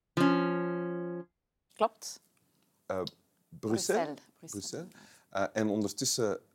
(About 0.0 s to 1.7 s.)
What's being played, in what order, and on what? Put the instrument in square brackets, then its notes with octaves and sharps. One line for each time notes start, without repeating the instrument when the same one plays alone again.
[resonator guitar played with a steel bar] F3 C#4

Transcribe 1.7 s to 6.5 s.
Klopt. Uh, Brussel. Brussel. Uh, en ondertussen